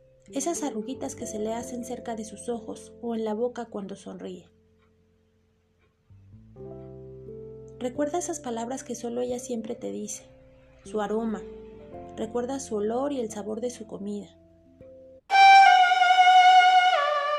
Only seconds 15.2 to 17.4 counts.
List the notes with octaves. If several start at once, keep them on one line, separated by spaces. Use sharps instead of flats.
G5
F#5
D5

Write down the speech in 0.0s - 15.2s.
esas arruguitas que se le hacen cerca de sus ojos o en la boca cuando sonríe. Recuerda esas palabras que solo ella siempre te dice, su aroma. Recuerda su olor y el sabor de su comida.